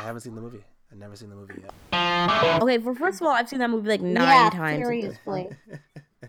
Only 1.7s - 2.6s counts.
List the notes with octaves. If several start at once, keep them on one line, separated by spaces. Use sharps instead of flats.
F3
G#3 A3 D6
D3 E3 B4